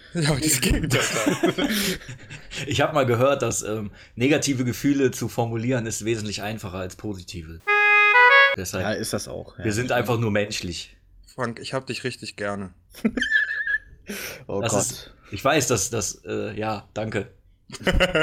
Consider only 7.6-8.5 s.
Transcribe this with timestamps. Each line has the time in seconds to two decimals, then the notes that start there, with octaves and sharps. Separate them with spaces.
7.68 G#4
8.14 B4
8.30 C#5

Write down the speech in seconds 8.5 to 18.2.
Deshalb Ja, ist das auch. Ja. wir sind einfach nur menschlich. Frank, ich hab dich richtig gerne. oh Das Gott. ist, ich weiß, dass das äh, ja danke.